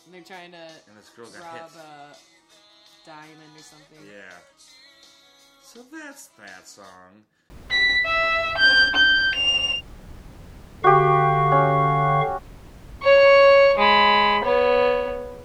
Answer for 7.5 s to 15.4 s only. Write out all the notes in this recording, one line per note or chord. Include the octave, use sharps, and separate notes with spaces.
B6
E5
G6
G6
F7
D3 F#4 G4 F5 C#6
C#4
C#5 C#6
G#3 B5
B3 C#5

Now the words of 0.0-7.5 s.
And they're trying to and this girl got rob hit. a diamond or something. Yeah. So that's that song.